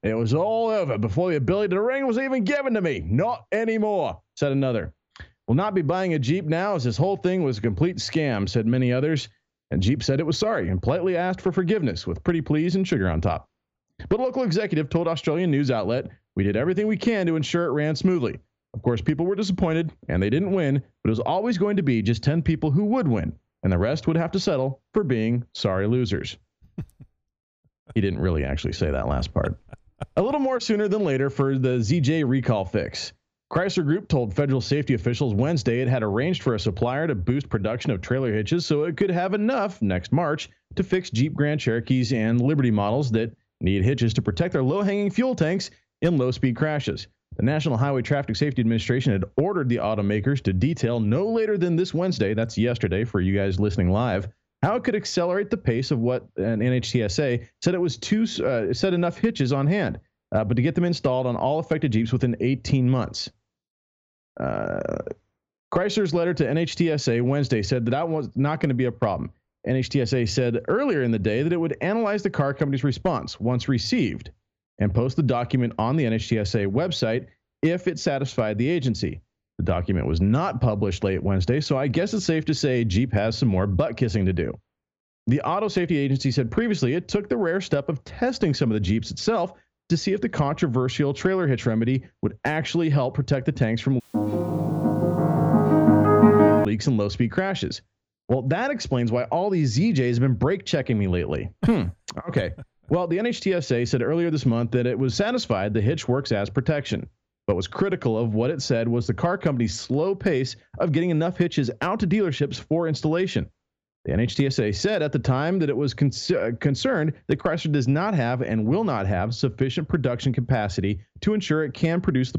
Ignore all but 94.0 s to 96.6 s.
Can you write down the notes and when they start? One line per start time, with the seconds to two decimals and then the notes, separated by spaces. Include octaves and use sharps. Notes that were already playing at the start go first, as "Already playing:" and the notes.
94.14 G#2
94.32 F3
94.49 G#1
94.66 G#1
94.84 G#2
95.02 F3
95.18 G#1
95.36 G#1
95.53 G#3
95.71 D#4
95.87 G#2
96.04 G#4
96.22 G#3
96.39 D#4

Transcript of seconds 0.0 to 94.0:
It was all over before the ability to ring was even given to me. Not anymore, said another. Will not be buying a Jeep now as this whole thing was a complete scam, said many others. And Jeep said it was sorry and politely asked for forgiveness with pretty please and sugar on top. But a local executive told Australian news outlet, We did everything we can to ensure it ran smoothly. Of course, people were disappointed and they didn't win, but it was always going to be just 10 people who would win, and the rest would have to settle for being sorry losers. he didn't really actually say that last part. A little more sooner than later for the ZJ recall fix. Chrysler Group told federal safety officials Wednesday it had arranged for a supplier to boost production of trailer hitches so it could have enough next March to fix Jeep Grand Cherokees and Liberty models that need hitches to protect their low hanging fuel tanks in low speed crashes. The National Highway Traffic Safety Administration had ordered the automakers to detail no later than this Wednesday, that's yesterday for you guys listening live, how it could accelerate the pace of what an NHTSA said it was too uh, said enough hitches on hand, uh, but to get them installed on all affected Jeeps within 18 months. Uh, Chrysler's letter to NHTSA Wednesday said that that was not going to be a problem. NHTSA said earlier in the day that it would analyze the car company's response once received and post the document on the NHTSA website if it satisfied the agency. The document was not published late Wednesday, so I guess it's safe to say Jeep has some more butt kissing to do. The Auto Safety Agency said previously it took the rare step of testing some of the Jeeps itself to see if the controversial trailer hitch remedy would actually help protect the tanks from